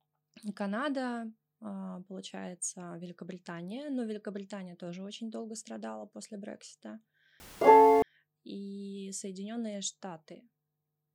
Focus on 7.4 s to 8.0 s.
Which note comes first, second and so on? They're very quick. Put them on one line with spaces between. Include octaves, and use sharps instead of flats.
F5 C#4 A4